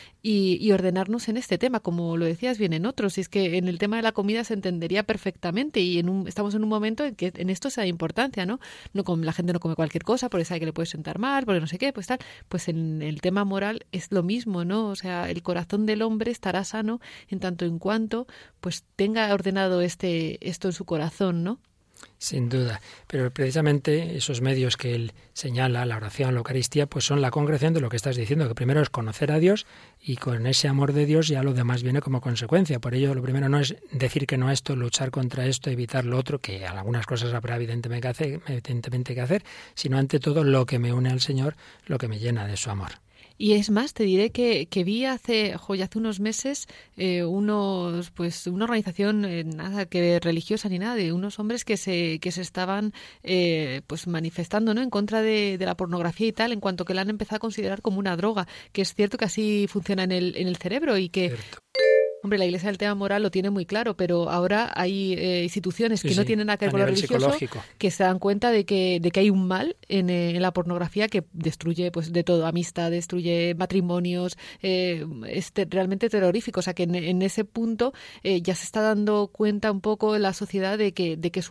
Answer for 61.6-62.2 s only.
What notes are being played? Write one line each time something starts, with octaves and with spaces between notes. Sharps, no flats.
A4 C5 D5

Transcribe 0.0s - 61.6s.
y, ordenarnos en este tema, como lo decías bien en otros. Y es que en el tema de la comida se entendería perfectamente y en un, estamos en un momento en que en esto se da importancia, ¿no? no com- la gente no come cualquier cosa porque sabe que le puede sentar mal, porque no sé qué, pues tal. Pues en el tema moral es lo mismo, ¿no? O sea, el corazón del hombre estará sano en tanto en cuanto pues tenga ordenado este esto en su corazón, ¿no? Sin duda. Pero precisamente esos medios que él señala, la oración, la Eucaristía, pues son la concreción de lo que estás diciendo, que primero es conocer a Dios y con ese amor de Dios ya lo demás viene como consecuencia. Por ello, lo primero no es decir que no a esto, luchar contra esto, evitar lo otro, que algunas cosas habrá evidentemente que hacer, evidentemente que hacer, sino ante todo lo que me une al Señor, lo que me llena de su amor. Y es más, te diré que, que vi hace, jo, hace unos meses eh, unos, pues, una organización eh, nada que religiosa ni nada, de unos hombres que se, que se estaban eh, pues manifestando ¿no? en contra de, de la pornografía y tal, en cuanto que la han empezado a considerar como una droga, que es cierto que así funciona en el, en el cerebro y que, Cierto.